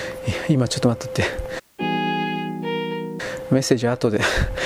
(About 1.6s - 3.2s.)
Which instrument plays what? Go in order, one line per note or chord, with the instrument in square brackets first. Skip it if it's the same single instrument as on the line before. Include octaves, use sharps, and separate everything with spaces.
[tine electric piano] E3 G3 B3 D#4 F#4 [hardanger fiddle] G#4
[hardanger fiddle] A#4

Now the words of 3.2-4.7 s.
メッセージ後で